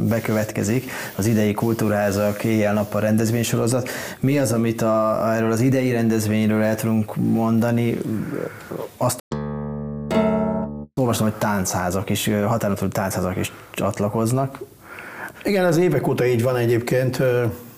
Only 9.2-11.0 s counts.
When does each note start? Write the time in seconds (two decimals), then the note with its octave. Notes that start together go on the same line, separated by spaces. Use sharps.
9.32 D2
10.11 F#2 A3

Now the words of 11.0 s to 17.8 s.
olvastam, hogy táncházak is, határozott táncházak is csatlakoznak. Igen, ez évek óta így van egyébként.